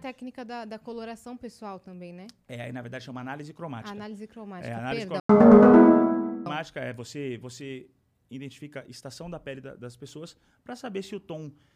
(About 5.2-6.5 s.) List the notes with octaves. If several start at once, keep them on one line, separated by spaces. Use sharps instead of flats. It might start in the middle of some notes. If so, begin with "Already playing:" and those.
G#3
A#3
G#3
B3
E4